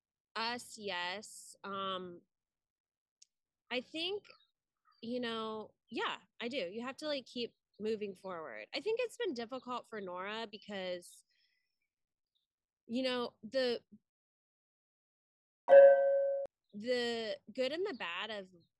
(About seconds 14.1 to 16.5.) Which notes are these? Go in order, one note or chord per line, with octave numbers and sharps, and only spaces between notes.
C#5 D5 F5 A#5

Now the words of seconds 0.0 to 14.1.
us, yes. Um I think you know, yeah, I do. You have to like keep moving forward. I think it's been difficult for Nora because you know, the